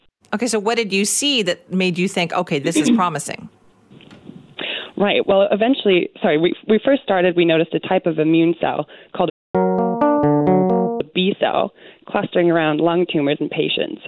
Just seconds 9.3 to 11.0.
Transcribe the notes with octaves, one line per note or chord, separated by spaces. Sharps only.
F#3 A#4
A#3
D4
D3
F#3
A#3